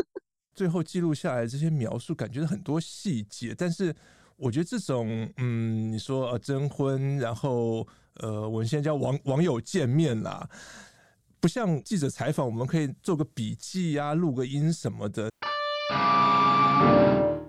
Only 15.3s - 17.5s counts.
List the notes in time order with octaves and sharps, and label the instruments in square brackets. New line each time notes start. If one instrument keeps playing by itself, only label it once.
[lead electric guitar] D5
[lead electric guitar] C2 C#3 [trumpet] D6
[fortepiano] D#2 A#2 D3 [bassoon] G3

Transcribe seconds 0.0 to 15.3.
最后记录下来这些描述，感觉很多细节，但是。我觉得这种，嗯，你说呃征婚，然后呃，我们现在叫网网友见面啦，不像记者采访，我们可以做个笔记啊，录个音什么的。